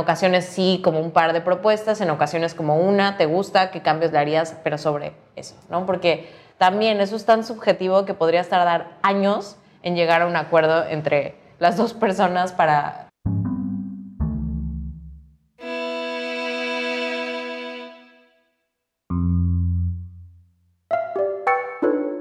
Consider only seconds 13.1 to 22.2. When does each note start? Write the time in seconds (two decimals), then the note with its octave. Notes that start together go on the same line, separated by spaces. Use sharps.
13.26 G#2 F3 G#3 C#4
13.45 G3 B3 C4
14.20 C#2 D#3 E3 A3
15.61 B3 E4
19.10 F2
20.91 E5 F5
21.16 G4 D5
21.47 B4 G5 C#6 E6 A6 C#7
21.82 D4 D#4 F4 A4 B4 C#5